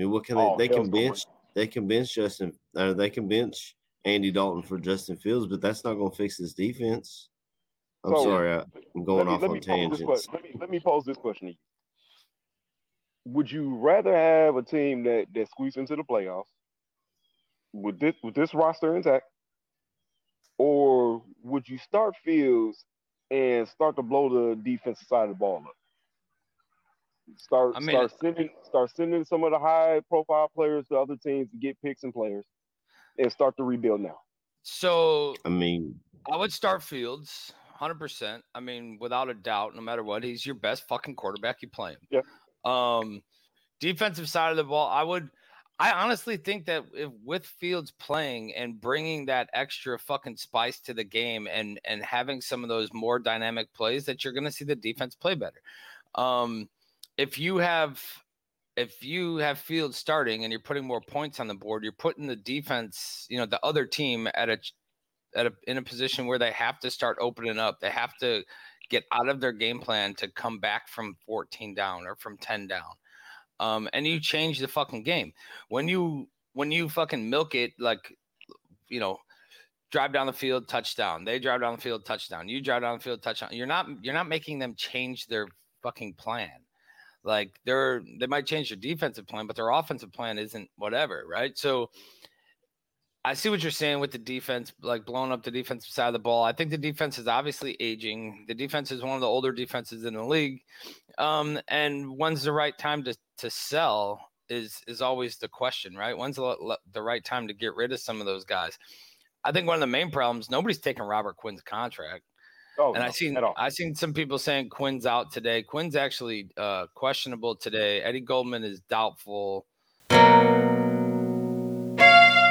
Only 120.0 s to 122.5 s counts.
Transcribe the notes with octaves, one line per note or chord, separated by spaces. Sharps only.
B2 F#3 A#3
C#5 F5